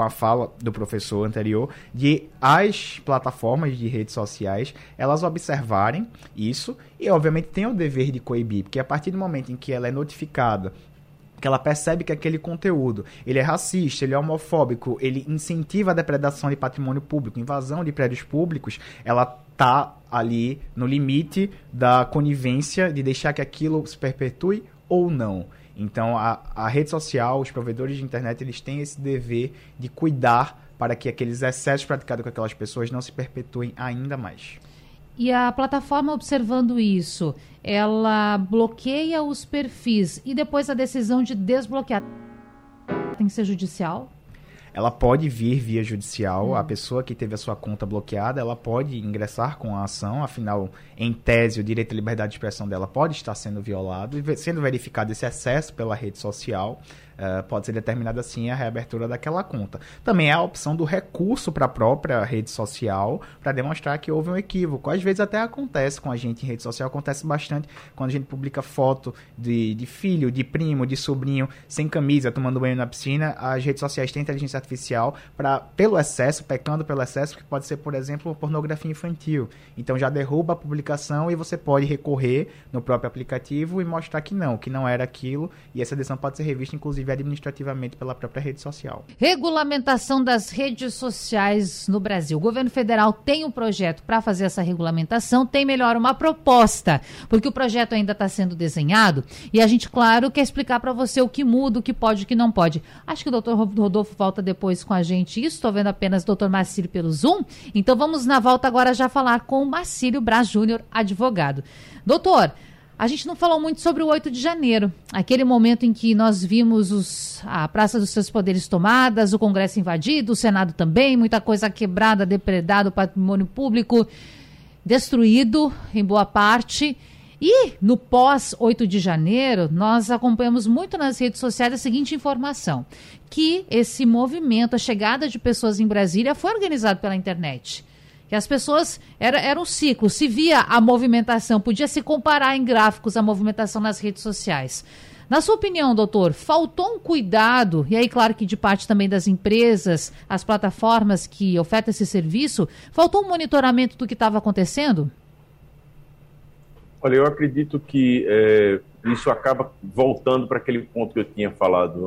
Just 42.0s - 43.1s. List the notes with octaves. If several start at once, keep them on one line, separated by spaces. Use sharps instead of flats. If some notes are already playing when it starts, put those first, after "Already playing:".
Already playing: A#2 G#3 C#4
C#3 E3 G3 B3